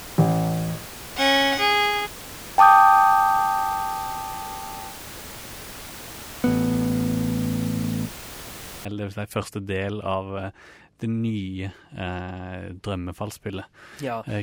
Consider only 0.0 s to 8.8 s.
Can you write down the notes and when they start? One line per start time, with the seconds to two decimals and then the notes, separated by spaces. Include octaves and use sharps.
0.18 A1
1.17 C#4 F#5
1.59 G#4
2.58 G5 A5 D6 D#6 G6
6.44 A1 B3